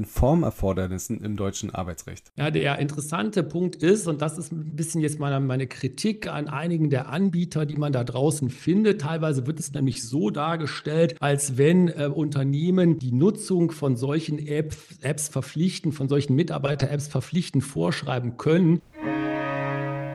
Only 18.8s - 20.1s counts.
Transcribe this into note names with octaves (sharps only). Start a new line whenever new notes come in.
C#3 D#4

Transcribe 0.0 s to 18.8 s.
Formerfordernissen im deutschen Arbeitsrecht? Ja, der interessante Punkt ist, und das ist ein bisschen jetzt meine, meine Kritik an einigen der Anbieter, die man da draußen findet. Teilweise wird es nämlich so dargestellt, als wenn äh, Unternehmen die Nutzung von solchen Apps, Apps verpflichten, von solchen Mitarbeiter-Apps verpflichten vorschreiben können.